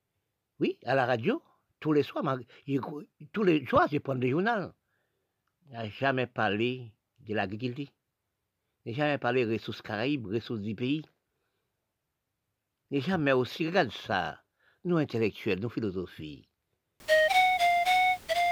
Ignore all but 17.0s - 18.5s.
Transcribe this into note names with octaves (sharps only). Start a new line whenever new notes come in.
D#5
G5
F#5
F5
F#5
E5
F5